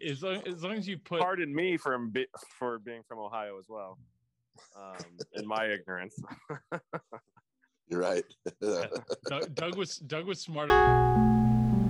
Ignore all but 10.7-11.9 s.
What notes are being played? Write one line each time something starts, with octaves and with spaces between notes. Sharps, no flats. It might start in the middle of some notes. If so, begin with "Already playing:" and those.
Already playing: B1 F#4 G#4
B2
A3
B2
G3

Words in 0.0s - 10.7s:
as, long, as long as you put, pardon me from for being from Ohio as well. Um, in my ignorance. You're right. Doug, Doug was Doug was smart